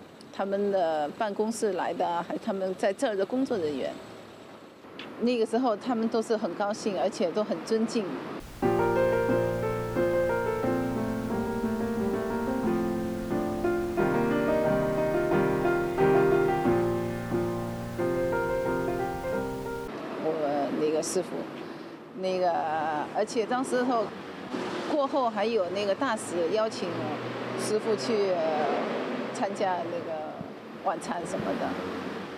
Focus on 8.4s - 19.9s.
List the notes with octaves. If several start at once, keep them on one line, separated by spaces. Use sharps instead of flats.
A#2 F3 G4
A#4
C5
A#4
A#2 F3 C5
A4
A#2 F3 C5
C5
A#4
A4
A#2 F3 C4
A3
A2 G3 A#3
A#3
A3
A#3
A2 G3
A3
A#3
C4
A2 F3
A2 F3 D4
F4
C3 D#3 G3 F4
A#3
D4
D#4
C3 D#3 G3 D#4
D#4
D#4
F4
C3 D#3 G3 F4
F4
C3 D#3 G3 G4
F4
F4
G4
A#2 F3
A#2 F3
C3 F3 C5
C5
A#4
C5
C3 F3 A#4
F4
G4
C5
C3 G3 A#4
A#4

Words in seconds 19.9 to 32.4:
我那个师傅。那个而且当时候过后还有那个大使邀请师傅去参加那个晚餐什么的。